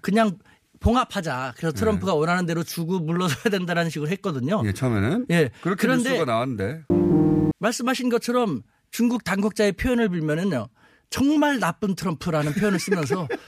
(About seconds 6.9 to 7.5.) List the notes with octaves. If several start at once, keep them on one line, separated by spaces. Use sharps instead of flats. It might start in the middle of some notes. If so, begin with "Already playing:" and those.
Already playing: G2 F3
D#3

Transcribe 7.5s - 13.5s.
말씀하신 것처럼 중국 당국자의 표현을 빌면은요. 정말 나쁜 트럼프라는 표현을 쓰면서